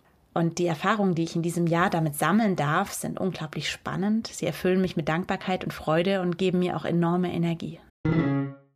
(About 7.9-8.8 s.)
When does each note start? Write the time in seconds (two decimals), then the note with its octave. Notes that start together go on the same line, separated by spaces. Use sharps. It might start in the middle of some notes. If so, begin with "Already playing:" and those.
8.05 D#3
8.12 E3
8.19 C#3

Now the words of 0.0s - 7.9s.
Und die Erfahrungen, die ich in diesem Jahr damit sammeln darf, sind unglaublich spannend. Sie erfüllen mich mit Dankbarkeit und Freude und geben mir auch enorme Energie.